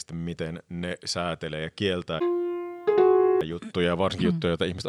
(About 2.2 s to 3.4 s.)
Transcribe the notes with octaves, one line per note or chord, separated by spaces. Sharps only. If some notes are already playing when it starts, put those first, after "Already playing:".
Already playing: F4
G#4
F#4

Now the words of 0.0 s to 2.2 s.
sitten miten ne säätelee ja kieltää